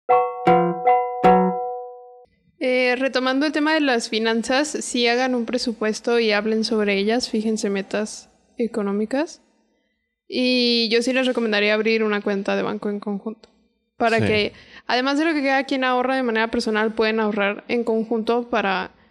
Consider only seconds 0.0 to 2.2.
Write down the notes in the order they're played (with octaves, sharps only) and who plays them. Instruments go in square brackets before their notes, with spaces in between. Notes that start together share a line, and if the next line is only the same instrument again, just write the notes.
[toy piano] B4 F#5 A#5 C#6
[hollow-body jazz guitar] F3 [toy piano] B4 F#5 B5
[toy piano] B4 F#5 B5
[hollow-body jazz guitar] F#3 [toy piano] B4 F#5 B5